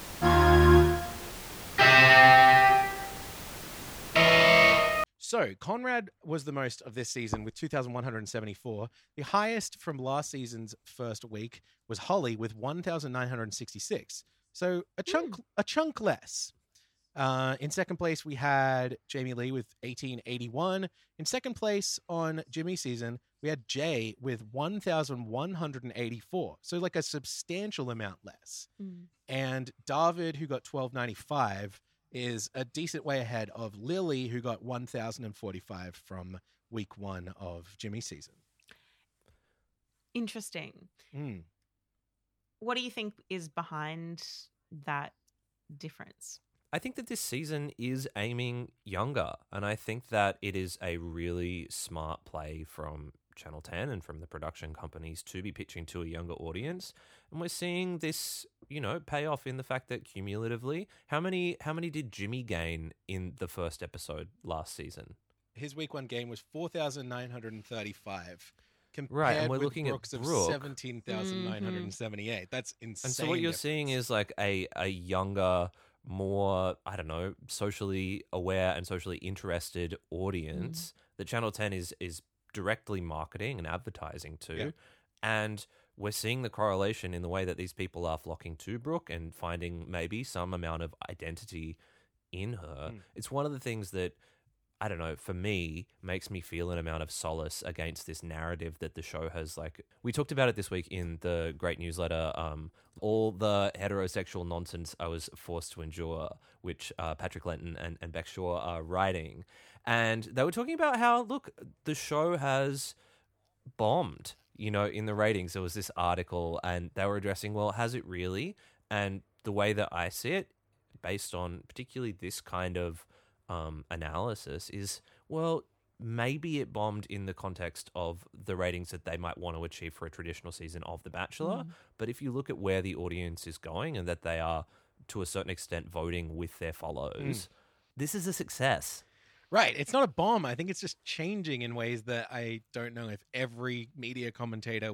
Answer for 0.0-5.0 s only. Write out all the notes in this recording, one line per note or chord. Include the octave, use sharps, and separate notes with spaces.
D#2 F4 G#6
G4 E5
E3 A#4 C#5 D#5 E5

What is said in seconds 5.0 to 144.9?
So, Conrad was the most of this season with 2,174. The highest from last season's first week was Holly with 1,966. So, a hmm. chunk a chunk less. Uh, in second place, we had Jamie Lee with 1881. In second place on Jimmy's season, we had Jay with 1,184. So, like a substantial amount less. And David, who got 1295, is a decent way ahead of Lily, who got 1,045 from week one of Jimmy's season. Interesting. Mm. What do you think is behind that difference? I think that this season is aiming younger, and I think that it is a really smart play from Channel 10 and from the production companies to be pitching to a younger audience. And we're seeing this, you know, pay off in the fact that cumulatively, how many how many did Jimmy gain in the first episode last season? His week one game was 4,935. Compared Right, and we're with looking at Brooks of Brooke. 17,978. That's insane. And so what you're seeing is like a a younger, more I don't know, socially aware and socially interested audience mm. that Channel 10 is is directly marketing and advertising to. Yeah. And we're seeing the correlation in the way that these people are flocking to Brooke and finding maybe some amount of identity in her. Mm. It's one of the things that I don't know, for me, makes me feel an amount of solace against this narrative that the show has. Like, we talked about it this week in the great newsletter, um, all the heterosexual nonsense I was forced to endure, which uh, Patrick Lenton and, and Bec Shaw are writing. And they were talking about how, look, the show has bombed, you know, in the ratings. There was this article and they were addressing, well, has it really? And the way that I see it, based on particularly this kind of um, analysis, is well, maybe it bombed in the context of the ratings that they might want to achieve for a traditional season of The Bachelor. But if you look at where the audience is going and that they are, to a certain extent, voting with their follows, this is a success. Right. It's not a bomb. I think it's just changing in ways that I don't know if every media commentator